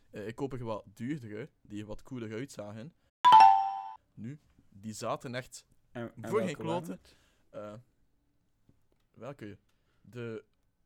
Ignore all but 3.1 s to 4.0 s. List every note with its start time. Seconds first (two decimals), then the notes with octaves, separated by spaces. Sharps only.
3.25 B5
3.32 A5
3.40 G5